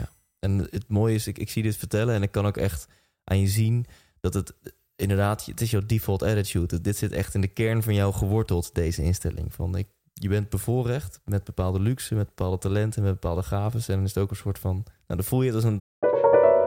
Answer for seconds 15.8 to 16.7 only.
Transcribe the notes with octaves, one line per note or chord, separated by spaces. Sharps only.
B4 D5
A#4 C#5
A#4 C#5
B4 D5
C#5 E5